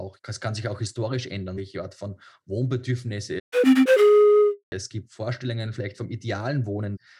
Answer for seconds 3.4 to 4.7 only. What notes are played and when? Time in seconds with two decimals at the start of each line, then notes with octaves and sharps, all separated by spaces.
3.54 B4
3.65 C4
3.76 C4
3.87 C5
3.98 G#4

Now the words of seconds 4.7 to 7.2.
es gibt, Vorstellungen vielleicht vom idealen Wohnen.